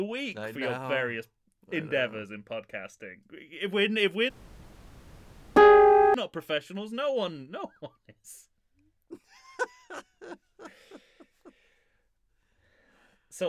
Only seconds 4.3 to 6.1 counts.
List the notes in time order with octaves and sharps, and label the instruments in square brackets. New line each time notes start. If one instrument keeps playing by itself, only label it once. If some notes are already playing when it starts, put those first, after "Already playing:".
[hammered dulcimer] G4 G#4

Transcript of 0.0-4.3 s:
week I for your various I know. endeavors in podcasting. If we're if we're